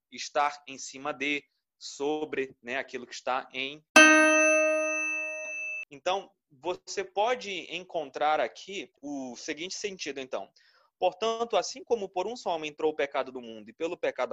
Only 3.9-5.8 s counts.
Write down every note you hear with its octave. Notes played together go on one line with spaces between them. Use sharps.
D#4 E7